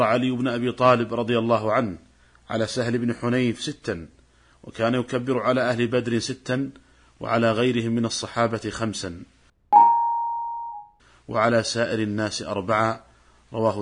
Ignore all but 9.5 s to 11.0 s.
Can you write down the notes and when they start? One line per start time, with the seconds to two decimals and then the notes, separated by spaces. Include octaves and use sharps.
9.73 G#5 A#5